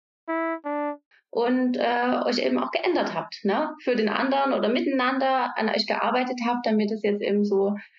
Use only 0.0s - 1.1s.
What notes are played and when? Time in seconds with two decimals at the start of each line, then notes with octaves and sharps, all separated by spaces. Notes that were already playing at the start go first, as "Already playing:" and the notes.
0.28 E4
0.65 D4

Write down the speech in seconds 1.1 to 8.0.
und äh, euch eben auch geändert habt, ne? Für den anderen oder miteinander an euch gearbeitet habt, damit es jetzt eben so